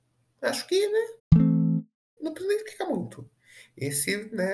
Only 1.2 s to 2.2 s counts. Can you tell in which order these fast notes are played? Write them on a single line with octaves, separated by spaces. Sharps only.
E3 A3 C4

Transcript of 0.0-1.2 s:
Acho que, né?